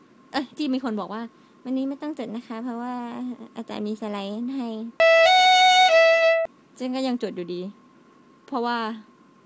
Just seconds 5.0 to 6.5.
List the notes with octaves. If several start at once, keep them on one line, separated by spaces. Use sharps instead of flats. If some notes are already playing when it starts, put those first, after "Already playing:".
Already playing: E5
F#5
E5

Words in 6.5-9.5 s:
ฉันก็ยังจดอยู่ดีเพราะว่า